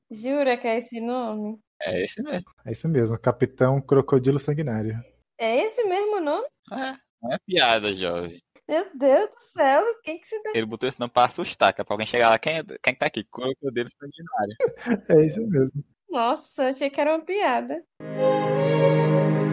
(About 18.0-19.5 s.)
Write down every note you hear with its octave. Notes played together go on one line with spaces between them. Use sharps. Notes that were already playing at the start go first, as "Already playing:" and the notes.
Already playing: C3 D#3 G#3
G#4 C5
A#4 C#5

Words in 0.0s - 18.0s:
Jura que é esse nome? É esse mesmo. É isso mesmo, Capitão Crocodilo Sanguinário. É esse mesmo nome? É, não é piada, jovem. Meu Deus do céu, quem que se dá? Ele botou esse nome pra assustar, que é pra alguém chegar lá. Quem, é, quem tá aqui? Crocodilo Sanguinário. É isso mesmo. Nossa, achei que era uma piada.